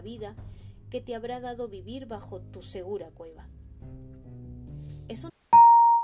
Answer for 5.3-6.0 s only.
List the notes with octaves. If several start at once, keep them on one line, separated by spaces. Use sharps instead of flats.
A#5